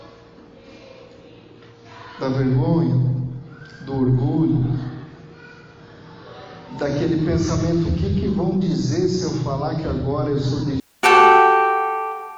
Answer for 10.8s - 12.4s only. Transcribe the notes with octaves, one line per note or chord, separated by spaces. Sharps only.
F#4 G4 A4 G5